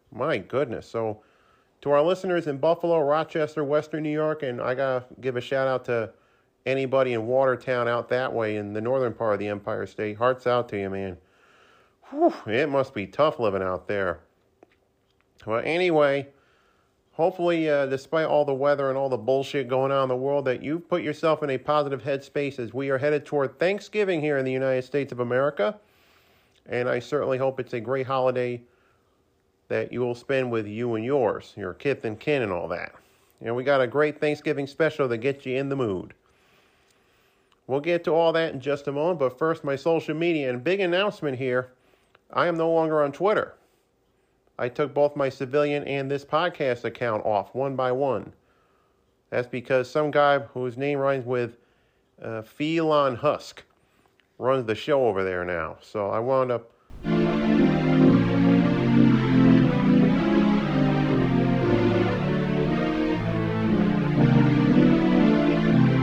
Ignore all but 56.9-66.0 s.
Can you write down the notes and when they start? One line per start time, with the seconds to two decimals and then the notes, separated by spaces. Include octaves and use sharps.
57.01 E3 A3 D4 F4
57.52 D#3 G3 C4 F4
58.03 A#2 F3 A#3 C#4
58.54 C3 F3 A#3 D4
59.05 C3 F3 A3 C4 E4
59.56 C#3 E3 G3 B3
60.06 F3 G#3 C#4 E4
60.57 D3 G3 C4 D#4
61.09 C3 F3 A#3
61.59 A2 F#3 B3 D4 F4
62.10 D3 F#3 A3
62.61 F3 A#3 D#4
63.12 A2 E3 A3
63.63 D3 F3 G#3
64.13 C3 D#3 G3 A#3 D4
64.64 D3 F#3 B3 E4
65.15 E3 A3 D4 F4
65.67 C3 E3 A3 C4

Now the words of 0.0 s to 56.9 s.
My goodness. So, to our listeners in Buffalo, Rochester, Western New York, and I got to give a shout out to anybody in Watertown out that way in the northern part of the Empire State. Hearts out to you, man. Whew, it must be tough living out there. Well, anyway, hopefully, uh, despite all the weather and all the bullshit going on in the world, that you've put yourself in a positive headspace as we are headed toward Thanksgiving here in the United States of America. And I certainly hope it's a great holiday that you will spend with you and yours, your kith and kin, and all that. And we got a great Thanksgiving special to get you in the mood. We'll get to all that in just a moment, but first, my social media and big announcement here. I am no longer on Twitter. I took both my civilian and this podcast account off one by one. That's because some guy whose name rhymes with uh, Phelan Husk runs the show over there now. So I wound up